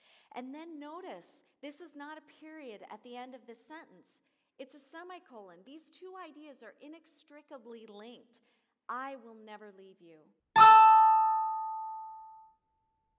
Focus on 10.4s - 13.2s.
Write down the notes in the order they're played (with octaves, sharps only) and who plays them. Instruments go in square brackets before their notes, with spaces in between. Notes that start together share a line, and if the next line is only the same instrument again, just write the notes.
[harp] A5 D#6 E6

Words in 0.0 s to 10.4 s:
And then notice, this is not a period at the end of the sentence, it's a semicolon. These two ideas are inextricably linked. I will never leave you